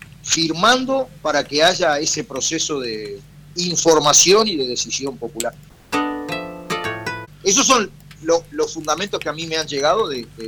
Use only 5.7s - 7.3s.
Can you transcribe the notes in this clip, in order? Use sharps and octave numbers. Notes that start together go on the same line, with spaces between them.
B3 D4 A4 D5 D#5
F3 E5
F4 A4 D5 D#5
A2 C#5
B4